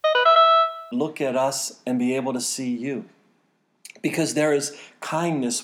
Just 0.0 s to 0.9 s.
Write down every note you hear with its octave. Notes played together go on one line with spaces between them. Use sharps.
D#5
B4
E5
E5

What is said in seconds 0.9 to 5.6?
look at us and be able to see you. Because there is kindness